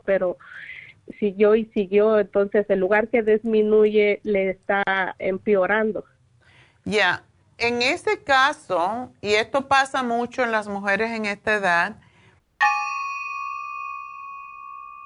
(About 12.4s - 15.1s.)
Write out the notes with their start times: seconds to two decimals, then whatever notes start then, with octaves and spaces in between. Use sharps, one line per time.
12.61 G#5 C#6 D6 A6 A#6 D#7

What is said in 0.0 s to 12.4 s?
pero siguió y siguió, entonces el lugar que disminuye le está empeorando. Ya, en ese caso, y esto pasa mucho en las mujeres en esta edad,